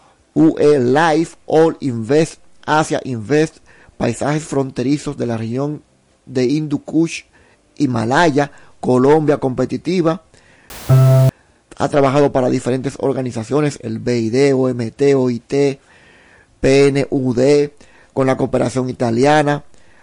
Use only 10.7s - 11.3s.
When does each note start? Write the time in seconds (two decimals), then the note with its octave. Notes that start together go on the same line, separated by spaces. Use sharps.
10.89 C3 E5